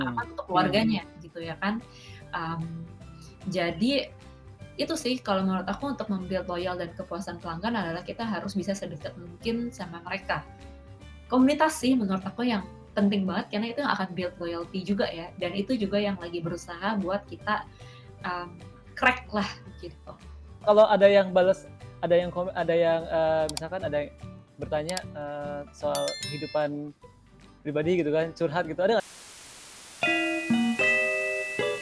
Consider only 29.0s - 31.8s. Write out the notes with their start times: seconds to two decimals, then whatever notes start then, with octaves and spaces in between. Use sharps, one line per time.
30.03 E4 D#5 F5 B6 D#7
30.50 A#3 F#5
30.79 G4 C5 D#5 B6 E7
31.59 G#4 B4 D5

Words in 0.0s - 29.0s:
Hmm. apa untuk keluarganya gitu ya kan Um, jadi itu sih kalau menurut aku untuk membuild loyal dan kepuasan pelanggan adalah kita harus bisa sedekat mungkin sama mereka. Komunitas sih menurut aku yang penting banget karena itu yang akan build loyalty juga ya dan itu juga yang lagi berusaha buat kita um, crack lah gitu. Kalau ada yang balas, ada yang komen, ada yang uh, misalkan ada yang bertanya uh, soal kehidupan pribadi gitu kan, curhat gitu, ada